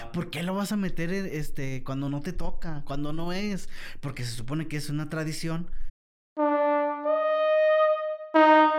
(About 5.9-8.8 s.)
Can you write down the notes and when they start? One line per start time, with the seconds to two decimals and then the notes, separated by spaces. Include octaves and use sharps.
6.38 D4
7.06 D#5
8.35 D#4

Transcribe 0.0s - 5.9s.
¿por qué lo vas a meter este cuando no te toca, cuando no es? Porque se supone que es una tradición,